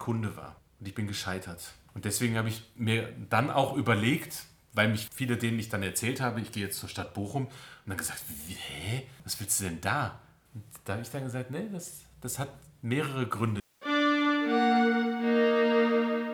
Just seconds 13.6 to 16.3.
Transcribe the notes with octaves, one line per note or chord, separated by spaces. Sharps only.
D4 D5
A#3 F#5
A#3 D#4